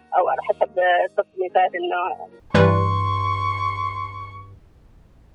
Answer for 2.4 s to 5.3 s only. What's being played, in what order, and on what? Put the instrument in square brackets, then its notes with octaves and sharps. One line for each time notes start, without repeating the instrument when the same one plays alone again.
[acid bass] G2 [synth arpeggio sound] E3 G3 B4 [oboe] C6 [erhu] C#6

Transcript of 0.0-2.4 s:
أو على حسب تصنيفات إنه